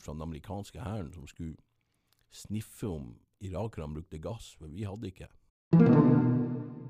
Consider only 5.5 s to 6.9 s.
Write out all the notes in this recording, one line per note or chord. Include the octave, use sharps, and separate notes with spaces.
E3
A#3
B2
D3
B2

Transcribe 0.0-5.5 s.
fra den amerikanske hæren som skulle sniffe om irakerne brukte gass, for vi hadde ikke.